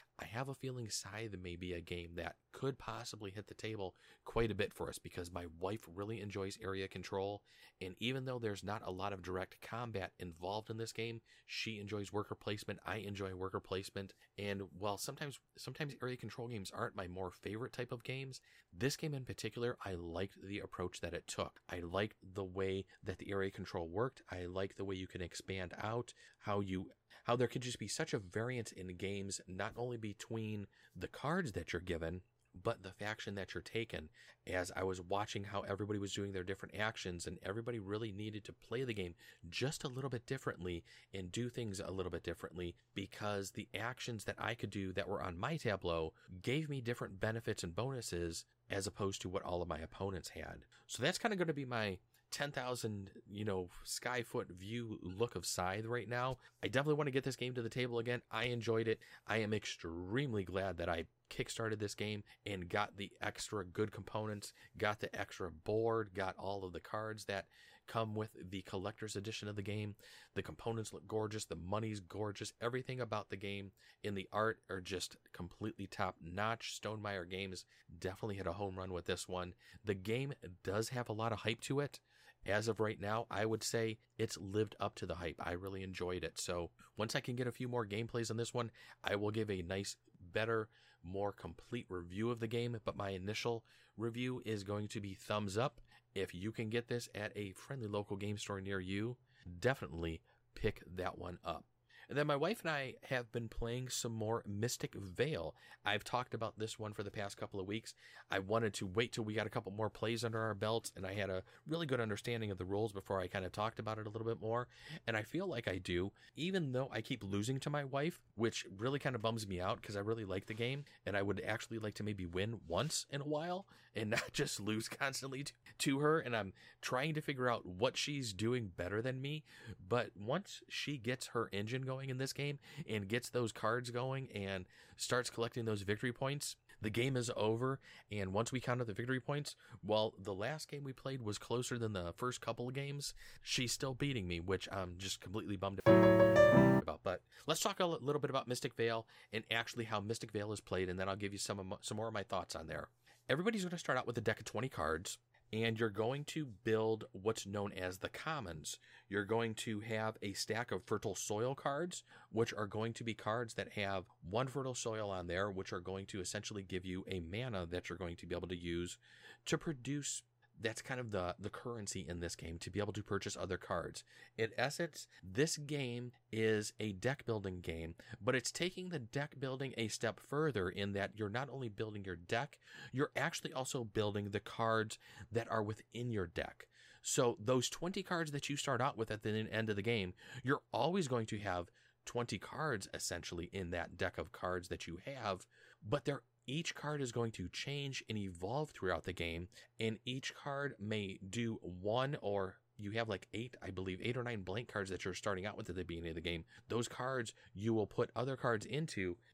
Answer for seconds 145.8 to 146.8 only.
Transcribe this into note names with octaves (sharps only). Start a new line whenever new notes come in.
A2 F#3 C#5
C#5
C#5
D5
C3 E3 G3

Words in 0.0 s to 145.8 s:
I have a feeling Scythe may be a game that could possibly hit the table quite a bit for us because my wife really enjoys area control. And even though there's not a lot of direct combat involved in this game, she enjoys worker placement. I enjoy worker placement. And while sometimes, sometimes area control games aren't my more favorite type of games, this game in particular, I liked the approach that it took. I liked the way that the area control worked. I liked the way you can expand out, how you how there could just be such a variance in games, not only between the cards that you're given, but the faction that you're taking. As I was watching how everybody was doing their different actions, and everybody really needed to play the game just a little bit differently and do things a little bit differently because the actions that I could do that were on my tableau gave me different benefits and bonuses as opposed to what all of my opponents had. So that's kind of going to be my 10,000, you know, skyfoot view look of Scythe right now. I definitely want to get this game to the table again. I enjoyed it. I am extremely glad that I kickstarted this game and got the extra good components, got the extra board, got all of the cards that come with the collector's edition of the game. The components look gorgeous, the money's gorgeous, everything about the game in the art are just completely top notch. Stonemaier Games definitely hit a home run with this one. The game does have a lot of hype to it. As of right now, I would say it's lived up to the hype. I really enjoyed it. So once I can get a few more gameplays on this one, I will give a nice, better, more complete review of the game. But my initial review is going to be thumbs up. If you can get this at a friendly local game store near you, definitely pick that one up. And then my wife and I have been playing some more Mystic Vale. I've talked about this one for the past couple of weeks. I wanted to wait till we got a couple more plays under our belts and I had a really good understanding of the rules before I kind of talked about it a little bit more. And I feel like I do, even though I keep losing to my wife, which really kind of bums me out because I really like the game and I would actually like to maybe win once in a while and not just lose constantly to, to her. And I'm trying to figure out what she's doing better than me. But once she gets her engine going, going in this game and gets those cards going and starts collecting those victory points, the game is over. And once we counted the victory points, while the last game we played was closer than the first couple of games, she's still beating me, which I'm just completely bummed